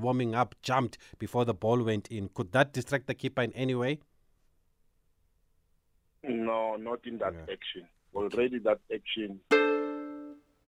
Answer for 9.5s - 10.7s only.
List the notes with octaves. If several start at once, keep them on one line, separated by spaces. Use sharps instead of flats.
D4 A4 C5